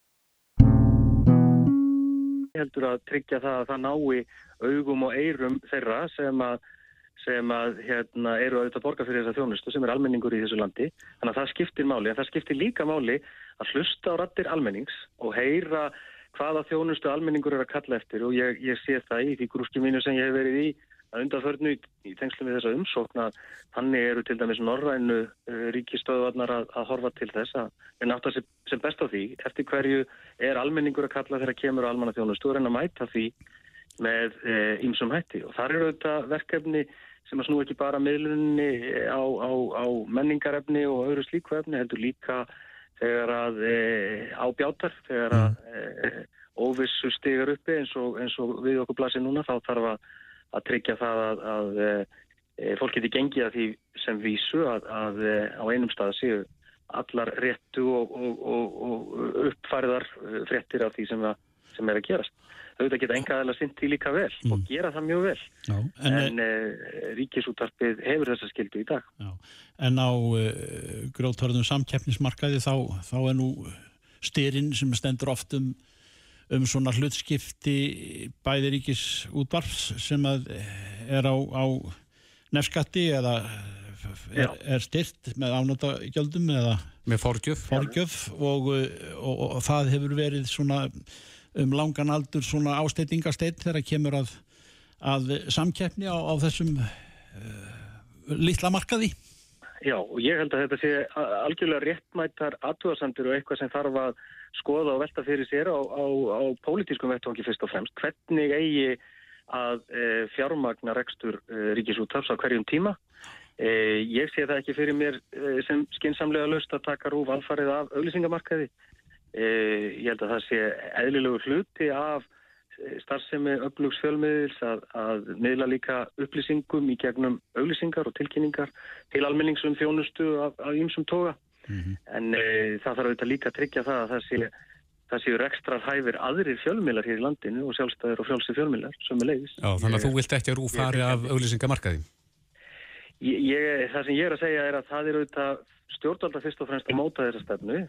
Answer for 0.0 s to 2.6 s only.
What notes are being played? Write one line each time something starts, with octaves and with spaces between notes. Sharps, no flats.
D1 A2 C3 C#4
B2 E3 B3
C#4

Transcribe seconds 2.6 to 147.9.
heldur að tryggja það að það nái augum og eyrum þeirra sem að sem að hérna, eru auðvitað borga fyrir þessa þjónustu sem er almenningur í þessu landi. Þannig að það skiptir máli, en það skiptir líka máli að hlusta á rattir almennings og heyra hvaða þjónustu almenningur er að kalla eftir. Og ég, ég sé það í því grúski mínu sem ég hef verið í að undanförnu í, í tengslum við þessa umsókna þannig eru til dæmis norrænu uh, ríkistöðvarnar að, að horfa til þess að við nátt að sem, sem best á því. Eftir hverju er almenningur að kalla þegar kemur á almanna þjónustu og reyna að mæta því með ýmsum hætti. Og þar eru þetta verkefni sem að snú ekki bara miðlunni á, á, á menningarefni og öðru slíku efni heldur líka þegar að e, á bjátar þegar að e, óvissu stigar uppi eins og, eins og við okkur blasir núna þá þarf að, að tryggja það að, að e, fólk geti gengið að því sem vísu að, að e, á einum stað séu allar réttu og, og, og, e, fréttir af því sem, að, sem er að gerast. Auðvitað geta engaðilega því líka vel og gera það mjög vel. Já, en, En, e, ríkisútarpið hefur þessa skildu í dag. já, en á grótörðum samkeppnismarkaði þá, þá er nú styrinn sem stendur oft um, svona hlutskipti bæði ríkis útvarfs sem að er á, á nefskatti eða er, Já. er styrt með ánátagjöldum eða Með forgjöf? forgjöf og, og, og það hefur verið svona um langan aldur svona ásteytingasteyt þegar kemur að, að samkeppni á, á þessum uh, litla markaði Já, og ég held að þetta sé algjörlega réttmættar aðtúarsandir og eitthvað sem þarf að skoða og velta fyrir sér á, á, á pólitískum vettvangi fyrst og fremst. Hvernig eigi að e, fjármagna rekstur e, ríkisútafs á hverjum tíma? E, ég sé það ekki fyrir mér e, sem skinsamlega löst að taka rúf alfarið af auglýsingamarkaði. E, ég held að það sé eðlilegu hluti af eh, starfsemi upplugs fjölmiðils að, að miðla líka upplýsingum í gegnum auglýsingar og tilkynningar til almenningsum þjónustu af, af ýmsum toga. En e, það þarf auðvitað líka að tryggja það að það sé það séu rekstrar hæfir aðrir fjölmiðlar hér í landinu og sjálfstæðir og fjálsi fjölmiðlar sem er leiðis. Já, þannig að þú vilt ekki að rú fari af ég, það sem ég er að segja er að það er auðvitað stjórnvalda fyrst og fremst að móta þessa stefnu.